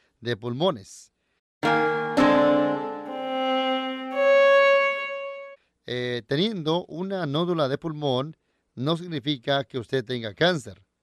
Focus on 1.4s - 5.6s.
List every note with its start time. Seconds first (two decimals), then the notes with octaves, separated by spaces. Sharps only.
1.63 D#3 A#3 G#5
2.17 D3 G#3 A3 C4 D4
3.11 C4
4.16 C#5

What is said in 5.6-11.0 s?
Eh, teniendo una nódula de pulmón no significa que usted tenga cáncer.